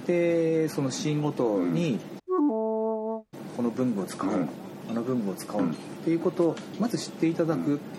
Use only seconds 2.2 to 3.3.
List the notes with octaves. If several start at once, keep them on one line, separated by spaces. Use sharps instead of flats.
F#4
D4
A3